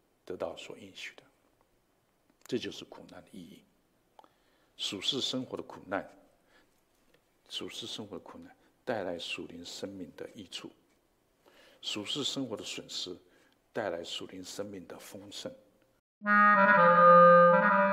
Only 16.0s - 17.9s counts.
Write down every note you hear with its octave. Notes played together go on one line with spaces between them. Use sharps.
G#3
G3
G#3
G3
F3
F3
G3
G#3
G3